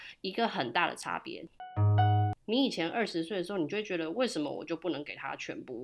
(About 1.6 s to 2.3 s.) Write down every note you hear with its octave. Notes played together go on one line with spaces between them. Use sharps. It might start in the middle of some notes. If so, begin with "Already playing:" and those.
Already playing: F#5
G#2
F#5